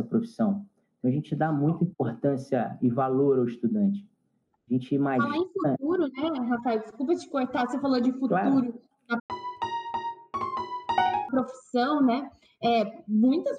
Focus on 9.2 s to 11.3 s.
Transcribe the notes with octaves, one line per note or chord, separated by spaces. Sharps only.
B5
A#5
A#5
C#6
C6
B5
A#5
F#5
G5
G#5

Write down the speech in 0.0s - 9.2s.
profissão. Então, a gente dá muita importância e valor ao estudante. A gente imagina... Falar em futuro, né, Rafael? Desculpa te cortar, você falou de futuro claro. Na